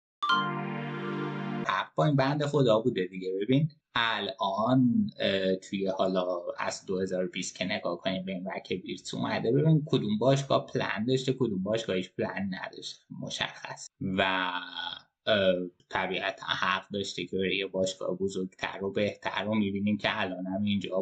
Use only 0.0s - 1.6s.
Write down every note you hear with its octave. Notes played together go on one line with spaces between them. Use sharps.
D6
D3 G3 A#3 F4 C6 F6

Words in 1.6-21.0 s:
حق با این بند خدا بوده دیگه. ببین الان توی حالا از 2020 که نگاه کنیم به این وکه ویرتس اومده ببین کدوم باشگاه پلن داشته کدوم باشگاه هیچ پلن نداشته مشخص. و طبیعتا حق داشته که یه باشگاه بزرگتر و بهتر رو می‌بینیم که الان هم اینجا